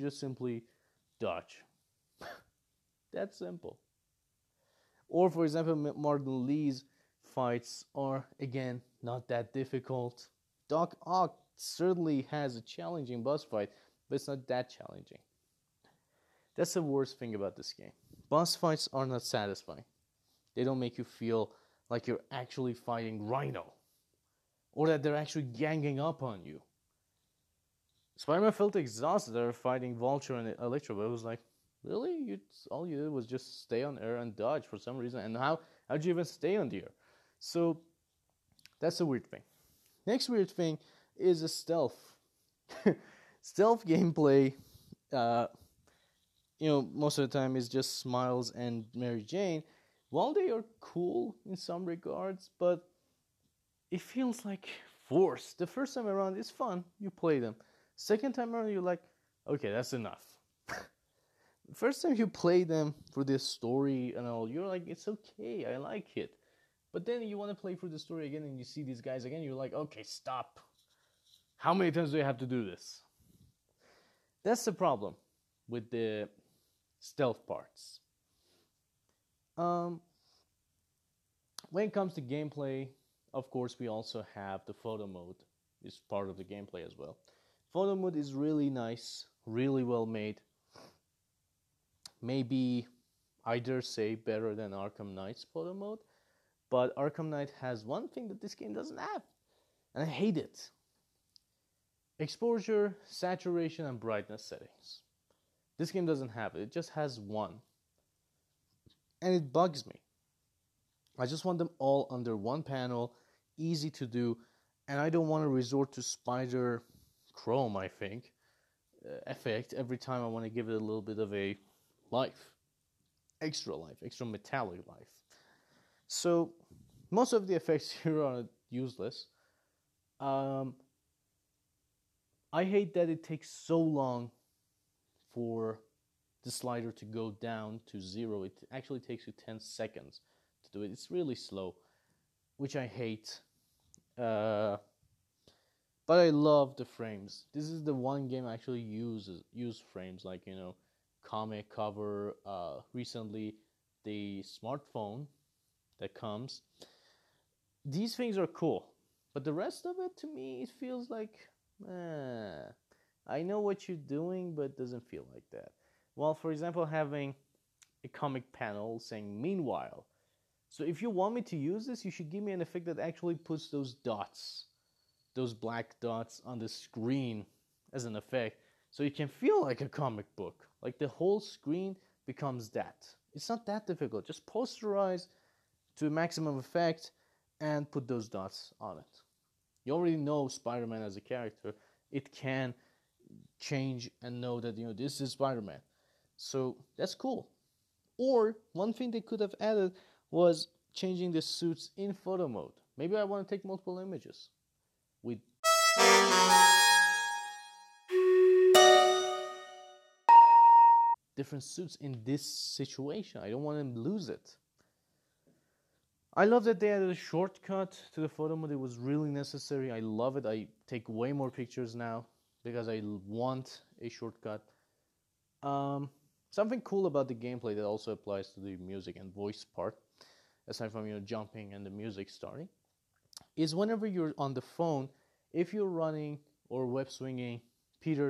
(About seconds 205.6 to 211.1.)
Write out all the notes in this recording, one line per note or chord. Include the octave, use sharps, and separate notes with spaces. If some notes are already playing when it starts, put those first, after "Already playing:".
E5
G3 A#3 B3
F#3 A#4
G#5 A#5
F#4
D5 D#5 F#5
A#5